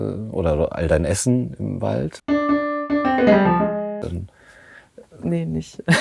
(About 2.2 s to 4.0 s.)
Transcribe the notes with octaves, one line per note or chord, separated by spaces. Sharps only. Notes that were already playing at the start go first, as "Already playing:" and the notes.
D4
D4
D4
C4
B3
G#3
G3
F3
G#3